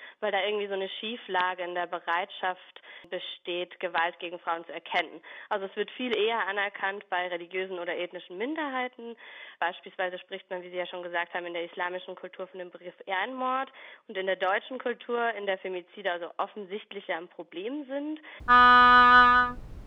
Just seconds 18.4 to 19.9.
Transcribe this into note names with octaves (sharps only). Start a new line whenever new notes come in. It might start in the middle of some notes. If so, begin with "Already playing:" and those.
B3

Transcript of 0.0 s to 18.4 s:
weil da irgendwie so eine Schieflage in der Bereitschaft besteht, besteht, Gewalt gegen Frauen zu erkennen. Also es wird viel eher anerkannt bei religiösen oder ethnischen Minderheiten. Beispielsweise spricht man, wie Sie ja schon gesagt haben, in der islamischen Kultur von dem Begriff Ehrenmord und in der deutschen Kultur, in der Femizide also offensichtlich ja ein Problem sind,